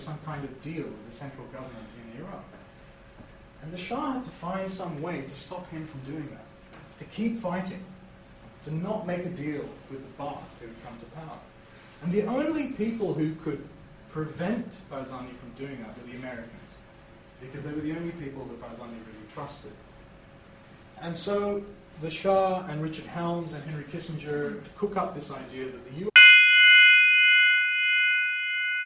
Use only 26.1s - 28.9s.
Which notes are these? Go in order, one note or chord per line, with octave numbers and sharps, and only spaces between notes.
F#6 C7 D#7 F#7